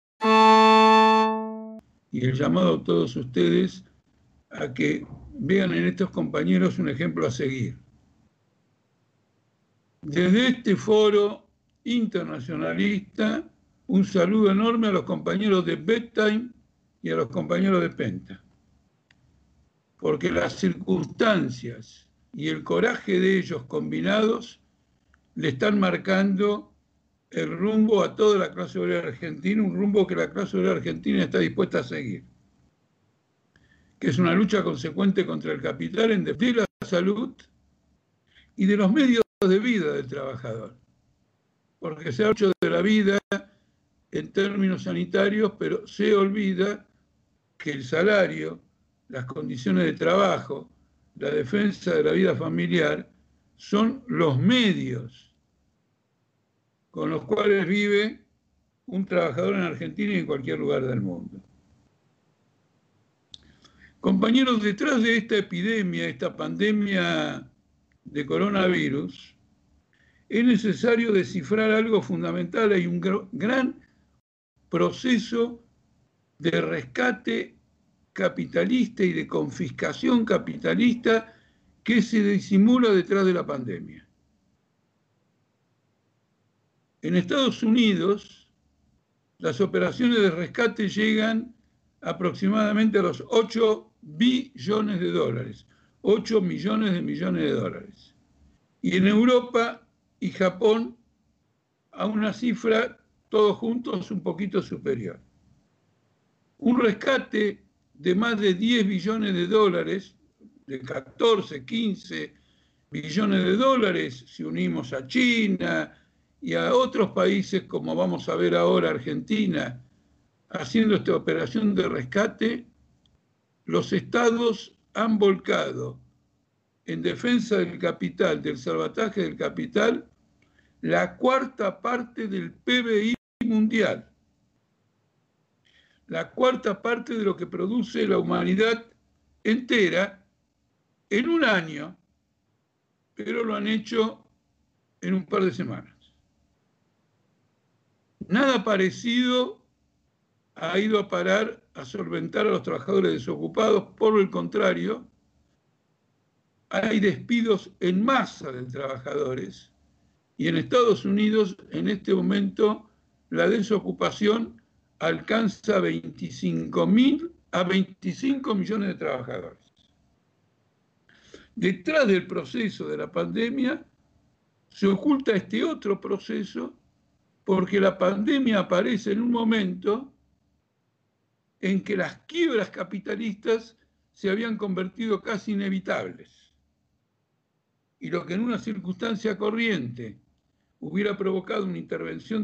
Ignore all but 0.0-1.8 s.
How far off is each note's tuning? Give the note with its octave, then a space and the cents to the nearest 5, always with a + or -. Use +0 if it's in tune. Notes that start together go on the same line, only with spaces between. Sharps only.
A3 +0 A5 +0